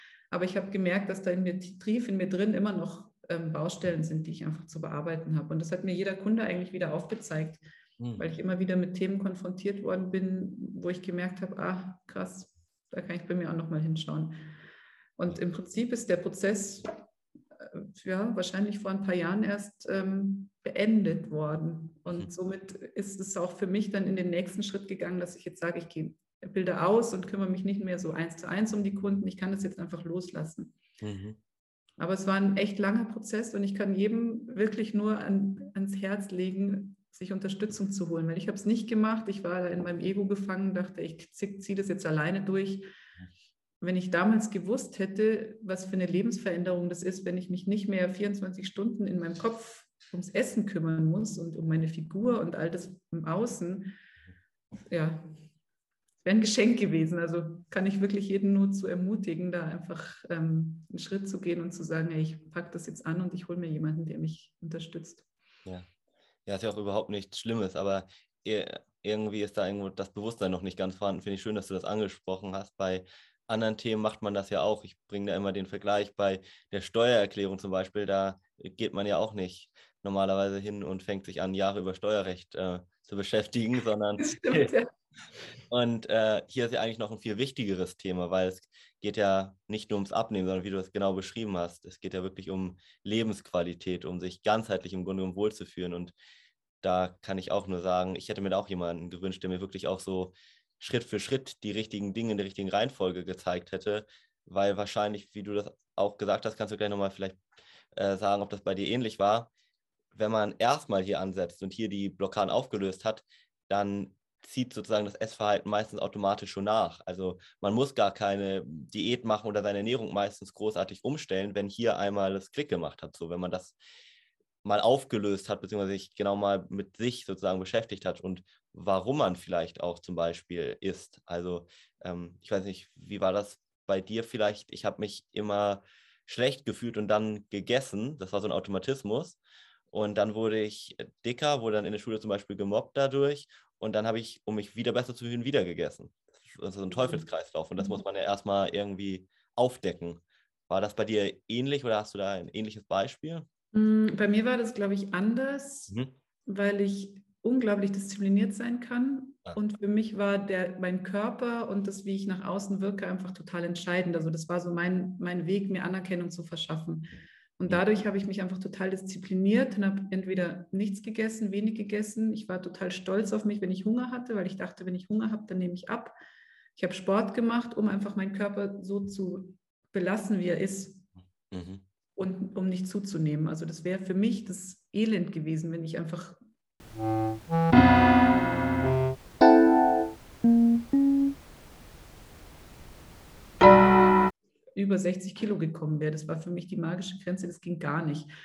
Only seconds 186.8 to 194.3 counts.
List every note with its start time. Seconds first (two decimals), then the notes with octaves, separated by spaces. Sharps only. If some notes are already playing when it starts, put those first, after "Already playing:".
186.92 A2
187.49 E3
187.73 B1 F2 B3
188.81 C3
189.41 C4 E4 A4 F#5 G5 A5
190.44 A#3
190.93 C#4
193.61 B1 G3 F#4 D5 A#5 B5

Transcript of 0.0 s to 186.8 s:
Aber ich habe gemerkt, dass da in mir tief in mir drin immer noch ähm, Baustellen sind, die ich einfach zu bearbeiten habe. Und das hat mir jeder Kunde eigentlich wieder aufgezeigt, mhm. weil ich immer wieder mit Themen konfrontiert worden bin, wo ich gemerkt habe, ah, krass, da kann ich bei mir auch noch mal hinschauen. Und im Prinzip ist der Prozess ja, wahrscheinlich vor ein paar Jahren erst ähm, beendet worden. Und mhm. somit ist es auch für mich dann in den nächsten Schritt gegangen, dass ich jetzt sage, ich gehe Bilder aus und kümmere mich nicht mehr so eins zu eins um die Kunden. Ich kann das jetzt einfach loslassen. Mhm. Aber es war ein echt langer Prozess und ich kann jedem wirklich nur an, ans Herz legen, sich Unterstützung zu holen, weil ich habe es nicht gemacht. Ich war da in meinem Ego gefangen, dachte, ich ziehe das jetzt alleine durch wenn ich damals gewusst hätte, was für eine Lebensveränderung das ist, wenn ich mich nicht mehr 24 Stunden in meinem Kopf ums Essen kümmern muss und um meine Figur und all das im Außen, ja, wäre ein Geschenk gewesen. Also kann ich wirklich jeden nur zu ermutigen, da einfach ähm, einen Schritt zu gehen und zu sagen, hey, ich packe das jetzt an und ich hole mir jemanden, der mich unterstützt. Ja. ja, ist ja auch überhaupt nichts Schlimmes, aber irgendwie ist da irgendwo das Bewusstsein noch nicht ganz vorhanden. Finde ich schön, dass du das angesprochen hast. Bei anderen Themen macht man das ja auch. Ich bringe da immer den Vergleich bei der Steuererklärung zum Beispiel. Da geht man ja auch nicht normalerweise hin und fängt sich an, Jahre über Steuerrecht äh, zu beschäftigen, sondern, stimmt, ja. Und äh, hier ist ja eigentlich noch ein viel wichtigeres Thema, weil es geht ja nicht nur ums Abnehmen, sondern wie du es genau beschrieben hast, es geht ja wirklich um Lebensqualität, um sich ganzheitlich im Grunde um wohlzufühlen. Und da kann ich auch nur sagen, ich hätte mir da auch jemanden gewünscht, der mir wirklich auch so Schritt für Schritt die richtigen Dinge in der richtigen Reihenfolge gezeigt hätte, weil wahrscheinlich, wie du das auch gesagt hast, kannst du gleich nochmal vielleicht äh, sagen, ob das bei dir ähnlich war. Wenn man erstmal hier ansetzt und hier die Blockaden aufgelöst hat, dann zieht sozusagen das Essverhalten meistens automatisch schon nach. Also man muss gar keine Diät machen oder seine Ernährung meistens großartig umstellen, wenn hier einmal das Klick gemacht hat. So, wenn man das mal aufgelöst hat, beziehungsweise sich genau mal mit sich sozusagen beschäftigt hat und warum man vielleicht auch zum Beispiel isst. Also ähm, ich weiß nicht, wie war das bei dir vielleicht? Ich habe mich immer schlecht gefühlt und dann gegessen. Das war so ein Automatismus. Und dann wurde ich dicker, wurde dann in der Schule zum Beispiel gemobbt dadurch. Und dann habe ich, um mich wieder besser zu fühlen, wieder gegessen. Das ist so ein mhm. Teufelskreislauf. Und das muss mhm. man ja erstmal irgendwie aufdecken. War das bei dir ähnlich oder hast du da ein ähnliches Beispiel? Mm, bei mir war das, glaube ich, anders, mhm. weil ich unglaublich diszipliniert sein kann. Ja. Und für mich war der, mein Körper und das, wie ich nach außen wirke, einfach total entscheidend. Also das war so mein, mein Weg, mir Anerkennung zu verschaffen. Und dadurch habe ich mich einfach total diszipliniert und habe entweder nichts gegessen, wenig gegessen. Ich war total stolz auf mich, wenn ich Hunger hatte, weil ich dachte, wenn ich Hunger habe, dann nehme ich ab. Ich habe Sport gemacht, um einfach meinen Körper so zu belassen, wie er ist. Mhm. Und um nicht zuzunehmen. Also das wäre für mich das Elend gewesen, wenn ich einfach